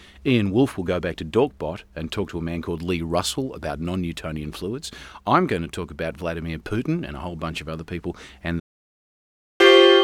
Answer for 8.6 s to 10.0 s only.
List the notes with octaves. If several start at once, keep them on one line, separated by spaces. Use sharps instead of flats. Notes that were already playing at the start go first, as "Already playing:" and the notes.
F4 G4 C5 C#6 C7 G7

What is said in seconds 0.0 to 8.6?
Ian Wolfe will go back to Dorkbot and talk to a man called Lee Russell about non Newtonian fluids. I'm going to talk about Vladimir Putin and a whole bunch of other people, and